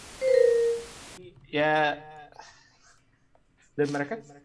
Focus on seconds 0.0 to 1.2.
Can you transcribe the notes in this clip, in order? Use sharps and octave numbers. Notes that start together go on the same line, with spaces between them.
C5
B4
A#4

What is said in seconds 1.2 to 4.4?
ya dan mereka